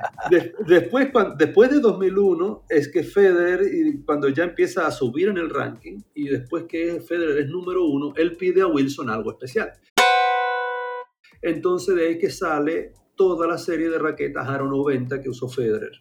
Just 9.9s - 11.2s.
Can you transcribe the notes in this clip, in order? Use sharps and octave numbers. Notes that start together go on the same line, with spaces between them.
B4 C5 F#5